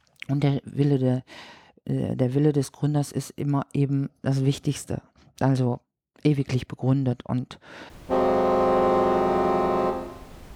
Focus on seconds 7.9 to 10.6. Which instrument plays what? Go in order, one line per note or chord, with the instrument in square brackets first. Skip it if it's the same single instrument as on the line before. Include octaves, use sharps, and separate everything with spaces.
[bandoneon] F2 C3 F3 F#3 G#3 C4